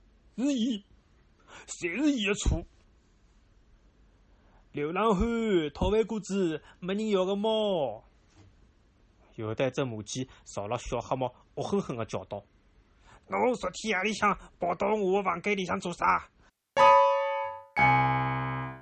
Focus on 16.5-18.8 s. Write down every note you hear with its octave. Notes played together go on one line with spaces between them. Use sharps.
C#5 A5 B5 D#6
C2 G#5 C#7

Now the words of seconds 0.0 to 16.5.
：“是伊，侪是伊的错！流浪汉、讨饭果子、没人要个猫。”有的只母鸡朝了小黑猫恶狠狠的叫道：“侬昨天夜里向跑到我的房间里向做啥？